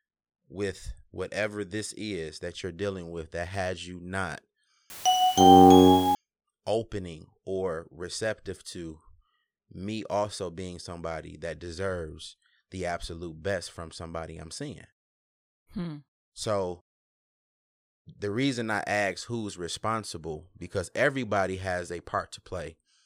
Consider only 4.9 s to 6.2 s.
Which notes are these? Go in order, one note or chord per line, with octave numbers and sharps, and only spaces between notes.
F#5
F#2 G5
G#5